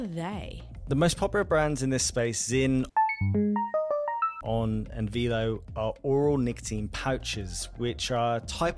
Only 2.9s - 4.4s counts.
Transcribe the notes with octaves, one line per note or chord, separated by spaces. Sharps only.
A5
C#7
G2
G#3
A#5
D#5
D5
A#5
E6